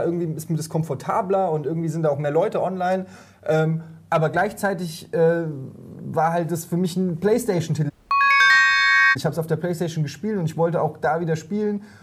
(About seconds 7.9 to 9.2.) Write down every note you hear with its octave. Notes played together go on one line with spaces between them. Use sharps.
C#6
G#6
C#7
G6
A#6